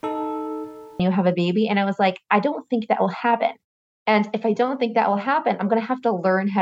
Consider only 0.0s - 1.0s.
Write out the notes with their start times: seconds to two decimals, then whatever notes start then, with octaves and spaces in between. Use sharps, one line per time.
0.03 D#4 A4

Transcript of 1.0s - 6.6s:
you have a baby. And I was like, I don't think that will happen. And if I don't think that will happen, I'm going to have to learn how